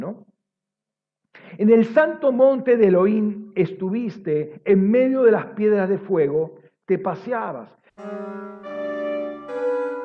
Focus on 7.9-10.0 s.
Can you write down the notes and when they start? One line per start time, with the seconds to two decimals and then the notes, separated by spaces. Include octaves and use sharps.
7.98 G3 G#3
8.64 D2 G3 D5
9.48 C#4 D4 B4